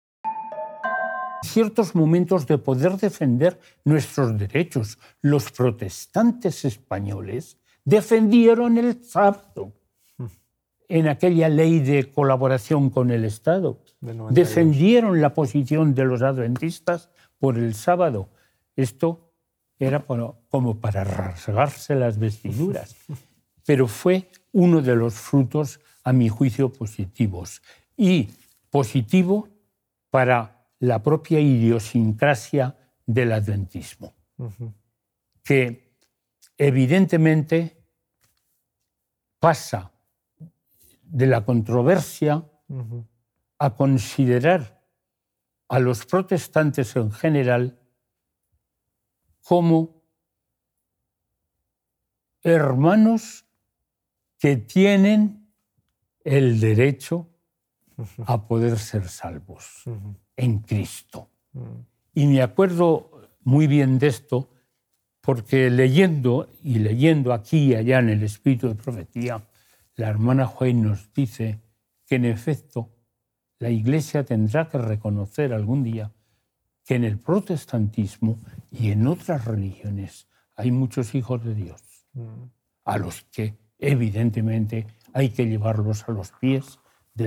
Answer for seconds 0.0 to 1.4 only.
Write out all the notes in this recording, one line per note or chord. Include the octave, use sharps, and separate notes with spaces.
A5
D#5
E5 F#5 C6 G6